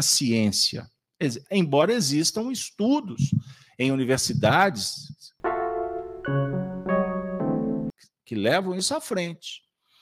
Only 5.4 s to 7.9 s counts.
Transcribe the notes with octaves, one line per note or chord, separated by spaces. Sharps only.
F4 F#4 A4 E5 F5
C#3 C#5 F#6
F#3
F#3 G3 C#5 D#5
D3 E3 A3 C4